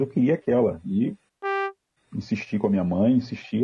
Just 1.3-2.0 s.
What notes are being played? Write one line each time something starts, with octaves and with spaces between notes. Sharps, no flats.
G4